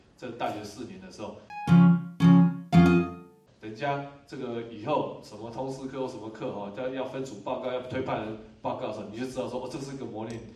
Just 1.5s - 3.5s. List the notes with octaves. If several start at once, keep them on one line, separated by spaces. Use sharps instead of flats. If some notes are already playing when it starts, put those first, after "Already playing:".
Already playing: G#5
C#3 F3 C#4
C#3 F3 C#4
F2 F3 C#4 F4 F5
D#5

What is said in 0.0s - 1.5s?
在大学四年的时候，